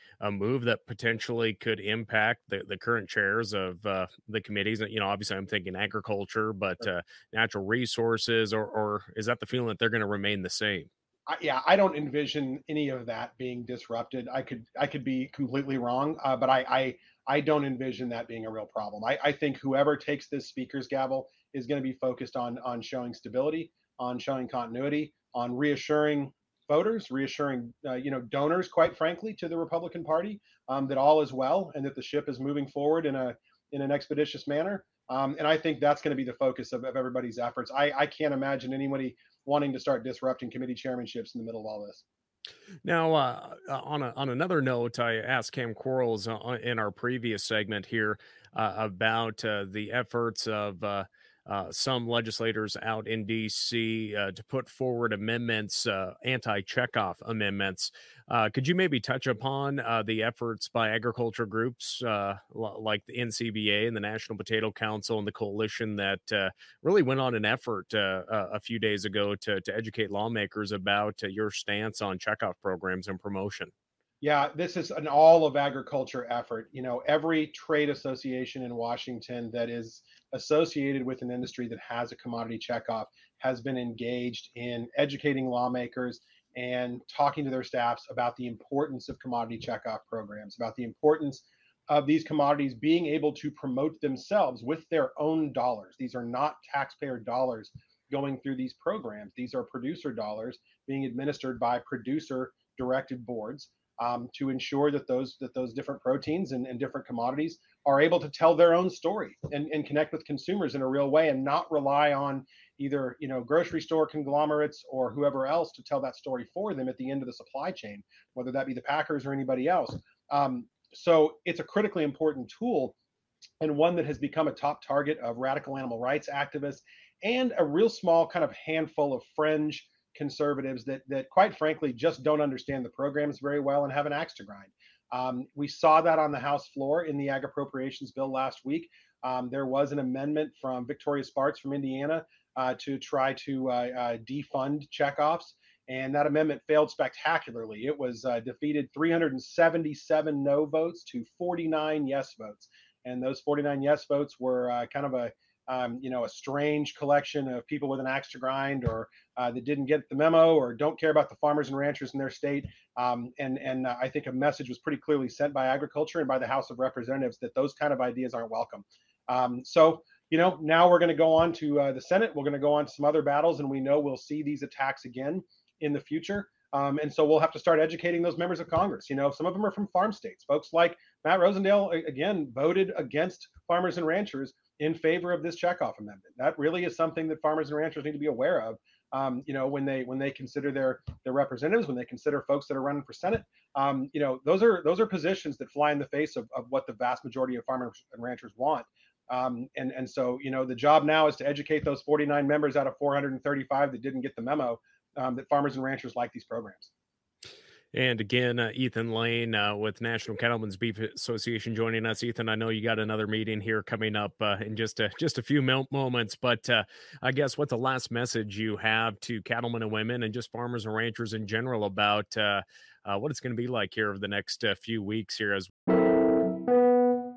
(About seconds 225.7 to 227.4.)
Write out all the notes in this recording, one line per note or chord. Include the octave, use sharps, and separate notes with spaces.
F#3 C4 E4 A4 A#4 E5
B3